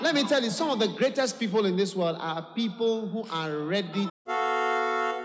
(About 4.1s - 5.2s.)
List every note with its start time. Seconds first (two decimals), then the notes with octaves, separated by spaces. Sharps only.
4.28 B3 F#4 A4 F5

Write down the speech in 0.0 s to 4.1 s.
Let me tell you, some of the greatest people in this world are people who are ready